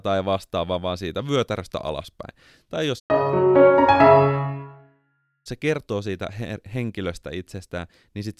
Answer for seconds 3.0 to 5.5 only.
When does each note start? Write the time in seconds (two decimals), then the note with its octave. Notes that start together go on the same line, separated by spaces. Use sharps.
3.10 C#3 D#5
3.33 F#3
3.55 C#4 C#5
3.78 C#4 A#5
3.89 G#5
4.00 C#3 E5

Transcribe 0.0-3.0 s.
tai vastaavaa, vaan siitä vyötäröstä alaspäin. Tai jos